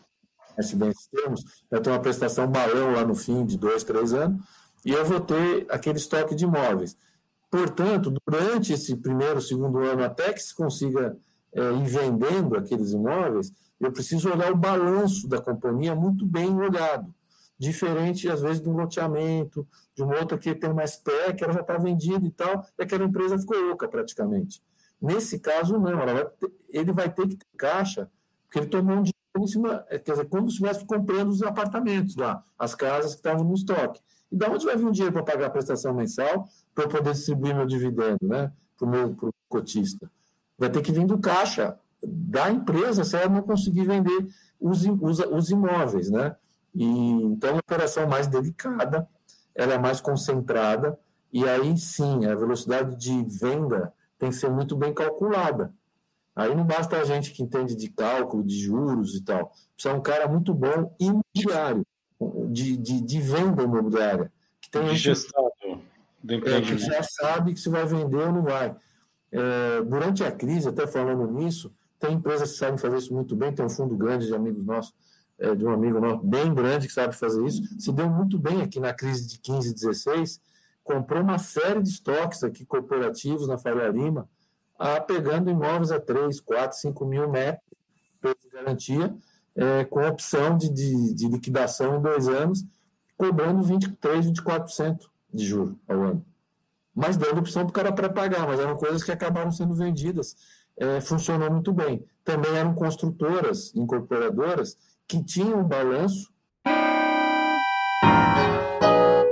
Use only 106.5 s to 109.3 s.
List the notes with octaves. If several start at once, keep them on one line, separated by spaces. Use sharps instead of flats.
C#4 D#4 G5 B5
A#1 E2 G#2 F4 A#5
F#3 G#4
A#1 F#3 G#4 B4 D#5